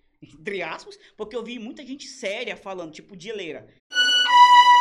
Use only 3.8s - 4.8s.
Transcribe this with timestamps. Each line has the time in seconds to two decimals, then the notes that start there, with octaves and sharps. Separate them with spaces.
3.95 F#6
4.28 B5